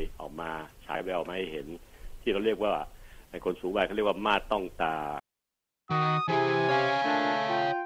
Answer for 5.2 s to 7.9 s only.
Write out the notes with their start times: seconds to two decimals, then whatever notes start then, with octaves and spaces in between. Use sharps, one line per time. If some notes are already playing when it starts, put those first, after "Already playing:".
5.91 D#3 F#4 D#6
6.29 C3 E3 E4 G#4 G#5
6.69 C#4 C#5 F5
7.04 A#2 A3 D4
7.49 F4 G5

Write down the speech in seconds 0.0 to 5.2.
ออกมาฉายแววมาให้เห็นที่เราเรียกว่าในคนสูงวัยเขาเรียกว่ามาดต้องตา